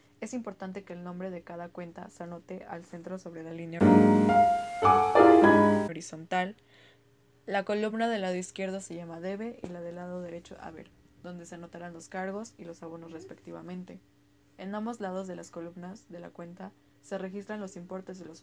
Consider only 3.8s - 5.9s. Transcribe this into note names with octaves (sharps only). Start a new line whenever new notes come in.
G#2 F#3 A#3 D4 G4
F5
A4 F#5 G#5 D6
E4 F4 G4 G#4 A#4 D5
G#2 D4 G4 D#5 B5 G#6